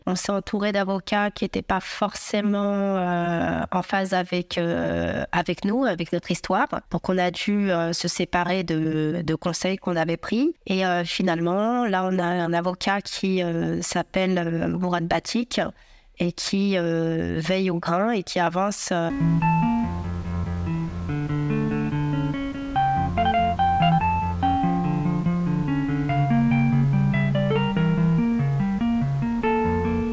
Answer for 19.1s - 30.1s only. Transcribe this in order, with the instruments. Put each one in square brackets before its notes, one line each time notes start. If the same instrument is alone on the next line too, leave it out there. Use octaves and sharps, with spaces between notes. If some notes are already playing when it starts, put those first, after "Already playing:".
Already playing: [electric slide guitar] C#4
E3
E3 A5
A#3
F2
F2
F2
F2
E3
F2
D3
D3
A3
D3
D3
C#4
C#4
C#4
C#3 G5
F2
A3 F5
G5
F2 F5
F2 G5
E3 F5
G5
F2 A5
F2
C#4 G5
F3
D3
F3
F3
D3
C#4
D3
C#3 F5
A#3
C#3 G5
C#3
G3
C#3 E5
G3 D5
A4
G3 A#4
E3 A#4
E3
A#3
C#3
G3
A#3
C#3
A#3
A#3 A4
F2
A#3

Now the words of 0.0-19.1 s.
On s'est entouré d'avocats qui n'étaient pas forcément en phase avec avec nous, avec notre histoire. Donc on a dû se séparer de, de conseils qu'on avait pris. Et finalement, là, on a un avocat qui s'appelle Mourad Batik et qui veille au grain et qui avance,